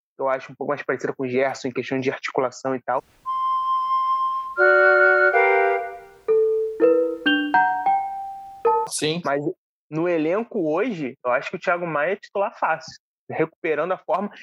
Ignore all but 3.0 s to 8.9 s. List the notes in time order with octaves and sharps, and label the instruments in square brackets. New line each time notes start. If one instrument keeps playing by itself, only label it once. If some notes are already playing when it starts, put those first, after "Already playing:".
[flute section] C6
F#4 D5 F6
G4 A#4 B4 F5
[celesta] A4
E4 A#4 B4
D4 G6 F7 G7
F#5 A#5 G6
G5
A#4 A5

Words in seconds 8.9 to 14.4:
Sim. Mas no elenco hoje, eu acho que o Thiago Maia é titular fácil recuperando a forma.